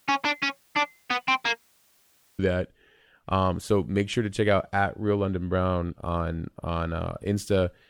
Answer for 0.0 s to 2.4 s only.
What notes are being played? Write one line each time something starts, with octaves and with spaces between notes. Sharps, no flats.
C#4
D4
C#4
D4
B3
C4
A#3